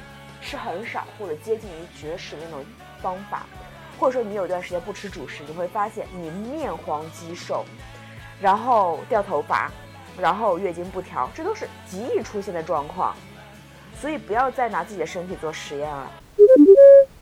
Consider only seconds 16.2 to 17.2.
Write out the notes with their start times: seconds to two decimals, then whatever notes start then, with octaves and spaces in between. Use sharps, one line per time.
16.39 G#4
16.48 C5
16.57 D4
16.67 G4
16.76 C#5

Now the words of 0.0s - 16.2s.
吃很少或者接近于绝食那种方法，或者说你有段时间不吃主食，你会发现你面黄肌瘦。然后掉头发，然后月经不调，这都是极易出现的状况，所以不要再拿自己的身体做实验了。